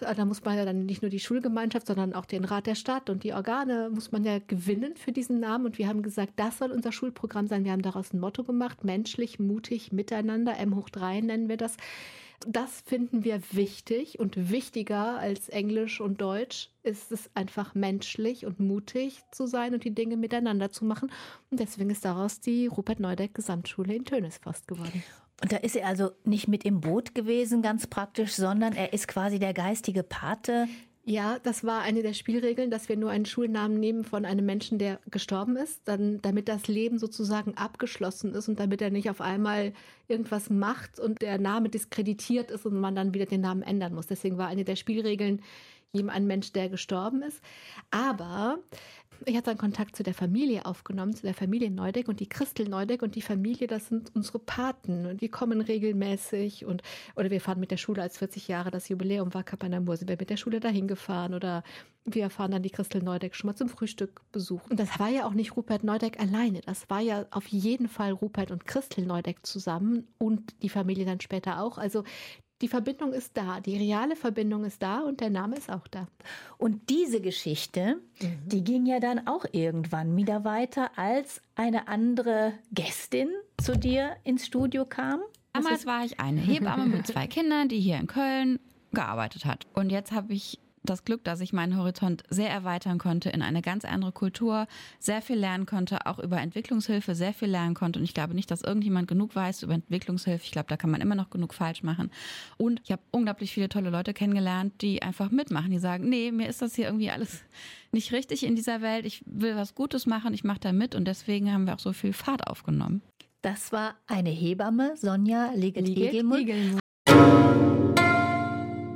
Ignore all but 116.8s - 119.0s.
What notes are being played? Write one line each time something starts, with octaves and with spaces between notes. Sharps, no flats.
G2 A#2 C#3 B5
F4